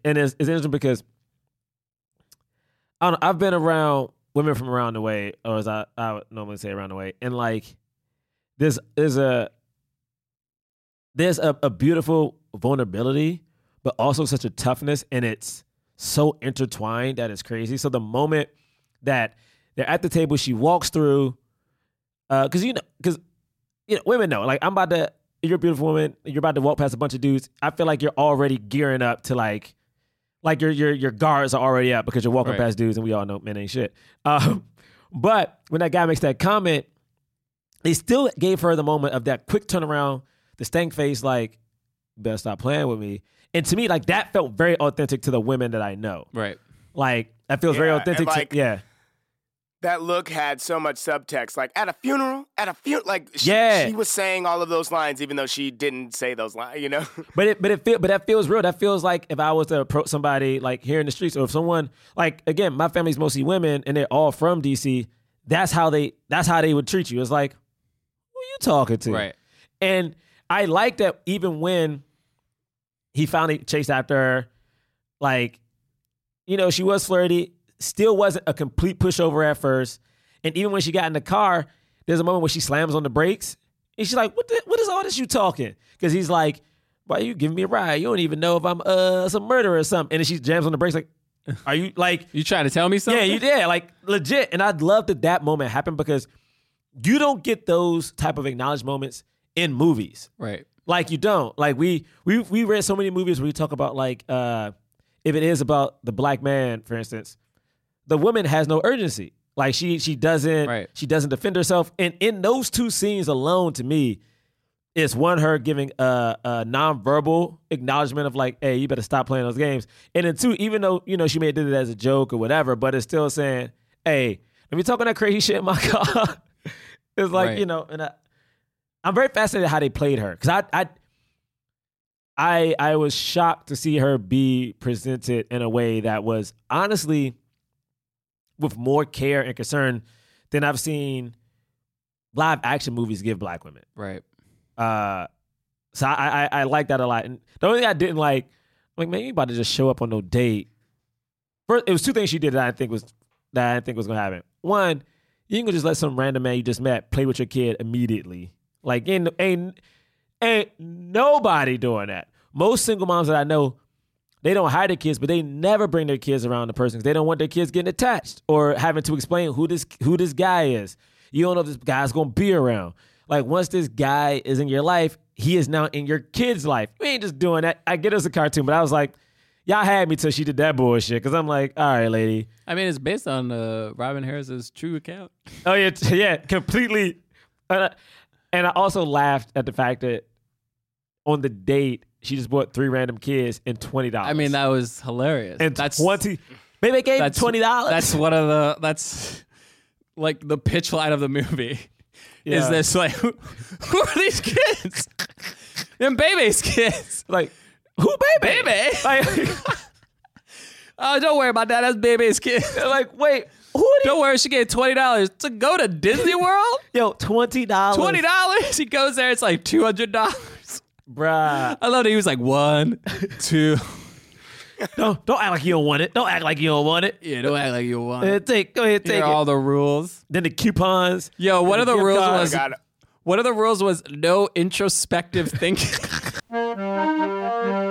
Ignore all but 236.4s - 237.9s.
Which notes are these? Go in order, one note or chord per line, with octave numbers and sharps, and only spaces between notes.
A#3
G3
D#4
G3
A#3
G3